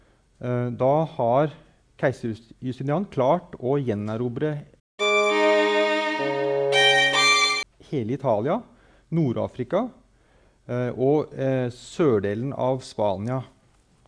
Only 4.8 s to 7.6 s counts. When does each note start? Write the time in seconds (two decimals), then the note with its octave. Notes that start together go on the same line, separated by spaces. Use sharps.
5.00 G#3 D6
5.32 D#4
6.19 C#3
6.72 G5 A#6
7.13 D6 C7